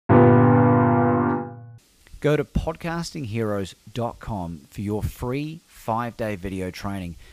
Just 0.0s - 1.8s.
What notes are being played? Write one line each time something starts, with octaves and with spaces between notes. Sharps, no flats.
G2 A#2 D3 G3 B3